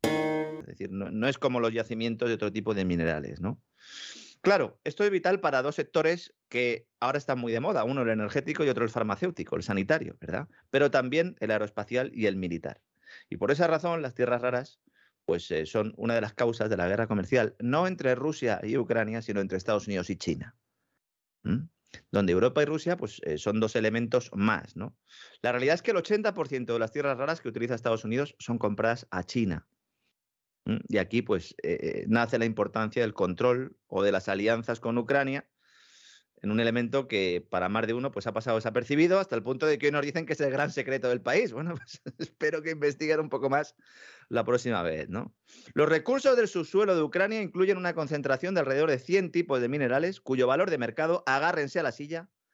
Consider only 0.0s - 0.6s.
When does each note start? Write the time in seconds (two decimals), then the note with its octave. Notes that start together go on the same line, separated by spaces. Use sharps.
0.04 D#3